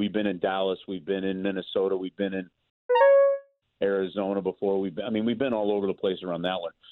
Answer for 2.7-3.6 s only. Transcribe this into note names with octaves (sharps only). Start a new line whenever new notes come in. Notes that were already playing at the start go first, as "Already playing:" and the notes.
B4
A#5
C#5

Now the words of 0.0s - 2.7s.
We've been in Dallas, we've been in Minnesota, we've been in